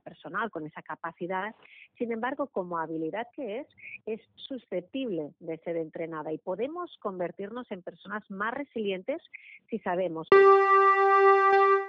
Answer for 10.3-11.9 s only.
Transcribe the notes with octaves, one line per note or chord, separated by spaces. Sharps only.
G4
G4